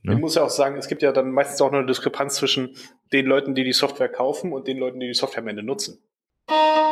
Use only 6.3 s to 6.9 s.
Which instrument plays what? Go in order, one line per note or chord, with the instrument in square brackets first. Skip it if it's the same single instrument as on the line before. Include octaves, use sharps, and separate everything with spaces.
[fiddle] D#4